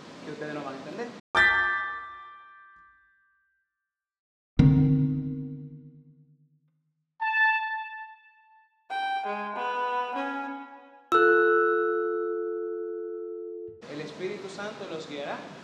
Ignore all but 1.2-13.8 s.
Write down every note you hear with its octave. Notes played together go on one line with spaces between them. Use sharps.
D6 G6 A6 B6
D3 D#3 B3 C4
A5
G5
G#3
B3
C#4
F4 A4 E6 F#6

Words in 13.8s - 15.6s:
El Espíritu Santo los guiará